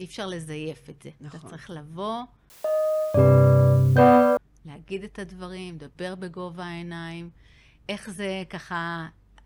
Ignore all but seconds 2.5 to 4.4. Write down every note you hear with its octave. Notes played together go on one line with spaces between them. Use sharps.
D#5
G2 C3 B4 D5
B3 B4 D5 G6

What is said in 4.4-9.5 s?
להגיד את הדברים, לדבר בגובה העיניים. איך זה ככה